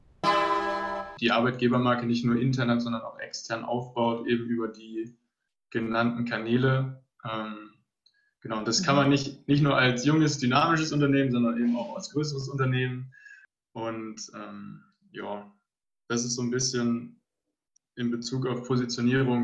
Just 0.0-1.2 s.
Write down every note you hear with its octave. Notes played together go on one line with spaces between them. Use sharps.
A#2 G3 E4